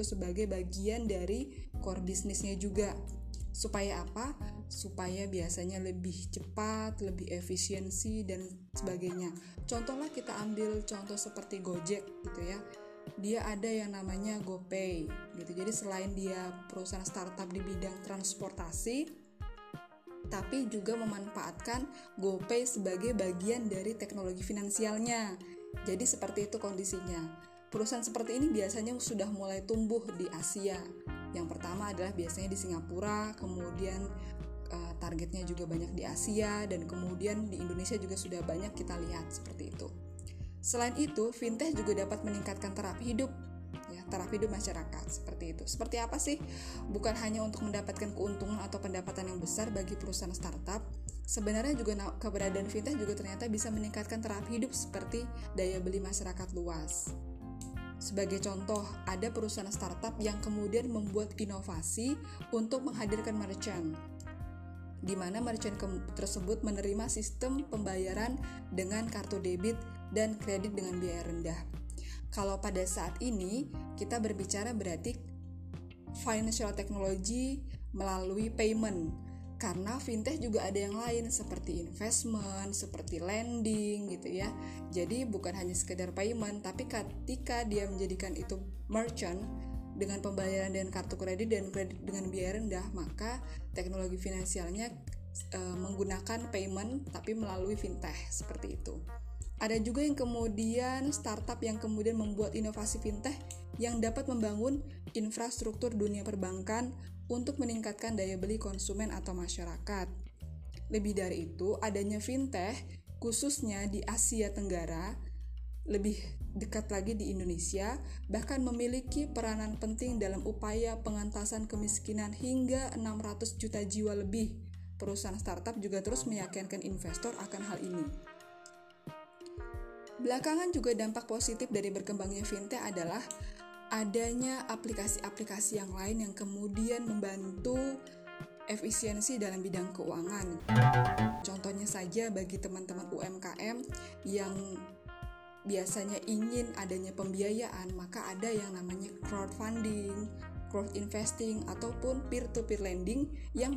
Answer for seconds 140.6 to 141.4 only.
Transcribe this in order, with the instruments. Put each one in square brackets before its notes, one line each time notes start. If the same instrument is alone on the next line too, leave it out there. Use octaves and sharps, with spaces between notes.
[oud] A2
B2
C3
B2
G2
A2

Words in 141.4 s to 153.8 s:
Contohnya saja bagi teman-teman UMKM yang biasanya ingin adanya pembiayaan, maka ada yang namanya crowdfunding, crowd investing ataupun peer-to-peer lending yang